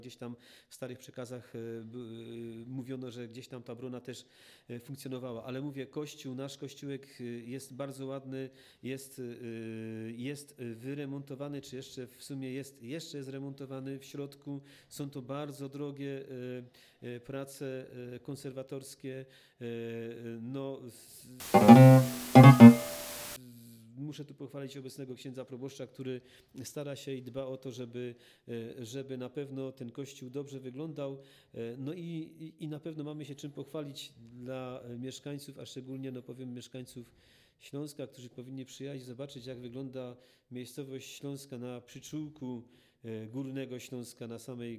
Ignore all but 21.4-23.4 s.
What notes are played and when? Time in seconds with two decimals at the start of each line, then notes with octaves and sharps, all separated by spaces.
21.54 G2
21.61 G#2
21.68 A#2
21.75 C3
22.35 C3
22.43 C#3
22.60 A#2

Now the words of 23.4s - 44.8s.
muszę tu pochwalić obecnego księdza proboszcza, który stara się i dba o to, żeby, żeby na pewno ten kościół dobrze wyglądał. No i, i- i na pewno mamy się czym pochwalić dla mieszkańców, a szczególnie, no powiem, mieszkańców Śląska, którzy powinni przyjechać i zobaczyć, jak wygląda miejscowość Śląska na przyczółku e, Górnego Śląska na samej